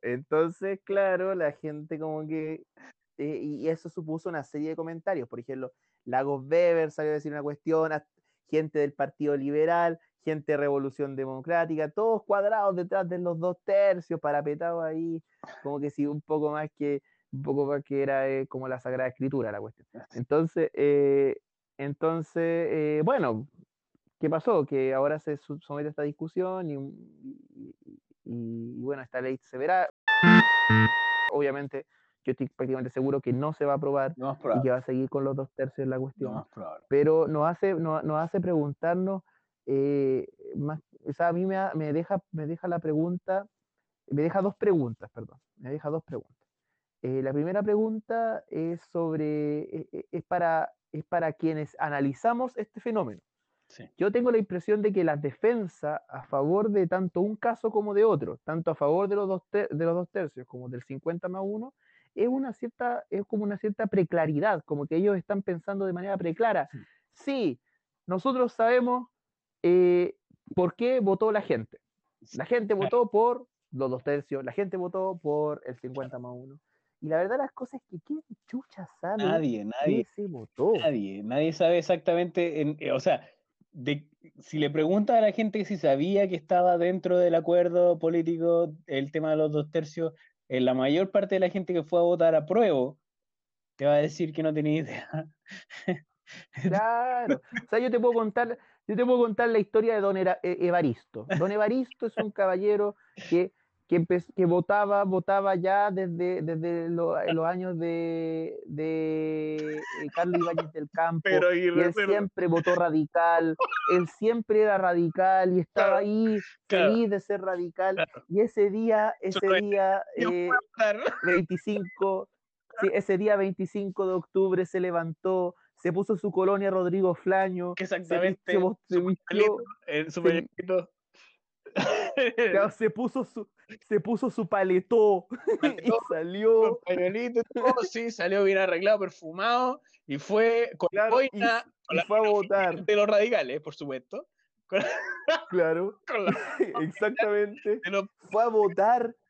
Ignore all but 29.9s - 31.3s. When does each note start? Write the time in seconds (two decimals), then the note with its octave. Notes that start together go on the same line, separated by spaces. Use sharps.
30.08 A5
30.23 F3 A3
30.39 A#5
30.70 A2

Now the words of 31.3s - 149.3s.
Obviamente, yo estoy prácticamente seguro que no se va a aprobar no y que va a seguir con los dos tercios la cuestión. No Pero nos hace, nos, nos hace preguntarnos, eh, más, o sea, a mí me, me, deja, me deja la pregunta, me deja dos preguntas, perdón, me deja dos preguntas. Eh, la primera pregunta es sobre, es, es, para, es para quienes analizamos este fenómeno. Sí. Yo tengo la impresión de que la defensa a favor de tanto un caso como de otro, tanto a favor de los dos, de los dos tercios como del 50 más 1, es una cierta, es como una cierta preclaridad, como que ellos están pensando de manera preclara. Sí, sí nosotros sabemos eh, por qué votó la gente. La gente votó por los dos tercios, la gente votó por el 50 más 1. Y la verdad las cosas es que quién chucha sabe nadie, nadie, se votó. Nadie, nadie sabe exactamente, en, eh, o sea, de, si le preguntas a la gente si sabía que estaba dentro del acuerdo político el tema de los dos tercios, eh, la mayor parte de la gente que fue a votar a prueba te va a decir que no tenía idea. Claro, o sea, yo te puedo contar, yo te puedo contar la historia de Don Era, eh, Evaristo. Don Evaristo es un caballero que que, que, votaba, votaba ya desde, desde lo, los años de, de eh, Carlos Ibáñez del Campo. Pero, y, él pero... siempre votó radical, él siempre era radical y estaba claro, ahí claro, feliz de ser radical. Claro. Y ese día, ese día eh, 25, sí, ese día 25 de octubre se levantó, se puso su colonia Rodrigo Flaño. Exactamente. Se, se, se el super claro, se puso su se puso su paletó, paletó y salió pañuelito, todo, sí, salió bien arreglado, perfumado y fue con claro, la boina, y, con y la fue a votar de los radicales, por supuesto. Con, claro, con la, exactamente. Los, fue a votar.